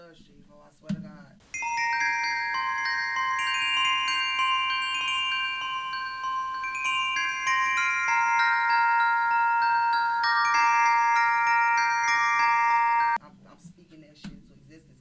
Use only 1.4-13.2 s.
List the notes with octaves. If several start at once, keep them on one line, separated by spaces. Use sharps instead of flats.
C7 D#7
A#5
A#6 D7
G6
G#6 C7
G6 G#6
C6 G#6
C7
G6 A#6
C6 G#6 C7
D7 F7
G6
D#7
D7 F7
C6 F7
C7 D#7
G6 D7 F7
C6 D7 F7
G6 G7
F7
D#7
C6
D7 F7
G6
C6
G6
C6
G6
D7
D#7
C6 D7 F7
G6 G#6 C7
C6 A#6 D7
D7
F6 C7 D#7
A#5 G#6 C7
F6 G6 A#6
A#5 G#6
F6
A#5
A#5 G6
F6 G#6
D6 G6 A#6
D7
A#5 G#6 C7
A#5 G#6 C7
F6 A#6 D7
A#5 A#6 D7
G6 G#6 C7
C7
D6 A#6 D7
A#5 G#6 C7
A#5
G6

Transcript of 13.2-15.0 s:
I'm, I'm speaking that shit into existence